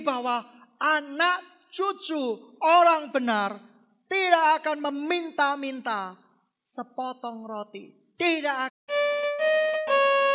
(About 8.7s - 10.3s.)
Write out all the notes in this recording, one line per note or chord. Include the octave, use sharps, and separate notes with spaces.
D5
D#5
C#5